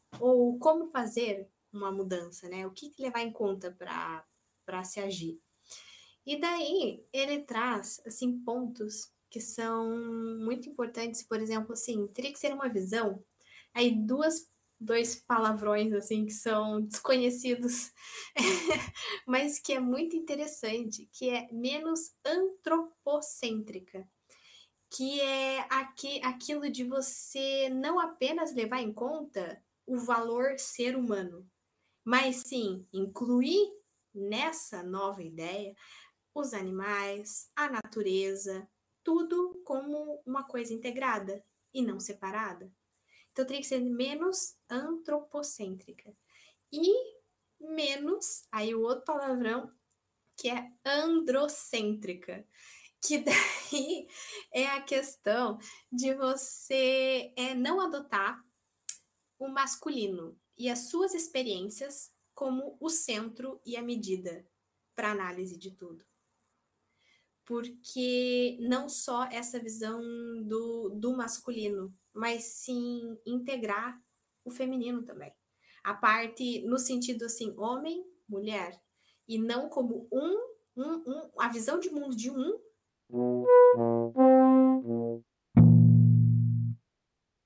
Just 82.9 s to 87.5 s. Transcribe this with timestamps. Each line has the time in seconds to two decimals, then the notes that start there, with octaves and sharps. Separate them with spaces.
83.12 B2
83.44 B4
83.75 A#2
84.17 C4
84.85 A#2
85.57 A#2 E3 A#3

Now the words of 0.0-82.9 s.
ou como fazer, uma mudança, né? O que, que levar em conta para se agir. E daí ele traz assim pontos que são muito importantes, por exemplo, assim, teria que ser uma visão. Aí duas dois palavrões assim que são desconhecidos, mas que é muito interessante, que é menos antropocêntrica, que é aqui, aquilo de você não apenas levar em conta o valor ser humano, mas sim incluir nessa nova ideia os animais, a natureza, tudo como uma coisa integrada e não separada. Então teria que ser menos antropocêntrica. E menos, aí o outro palavrão, que é androcêntrica. Que daí é a questão de você é, não adotar o masculino e as suas experiências como o centro e a medida para análise de tudo. Porque não só essa visão do, do masculino, mas sim integrar o feminino também. A parte no sentido assim, homem, mulher, e não como um, um, um a visão de mundo de um